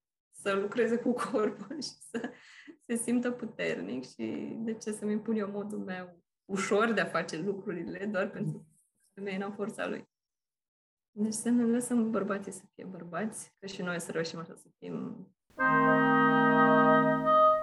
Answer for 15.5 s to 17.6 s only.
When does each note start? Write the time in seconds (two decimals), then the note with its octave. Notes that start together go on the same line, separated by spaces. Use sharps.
15.59 D#3 A3 C4 D#4 C5
15.86 D#5
17.23 D#5